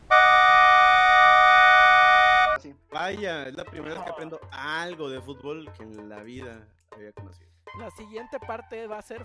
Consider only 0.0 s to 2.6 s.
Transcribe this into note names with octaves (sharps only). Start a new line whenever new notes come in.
D#5 F#5 D6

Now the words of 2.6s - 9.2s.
así. Vaya, es la primera vez que aprendo algo de fútbol que en la vida había conocido. La siguiente parte va a ser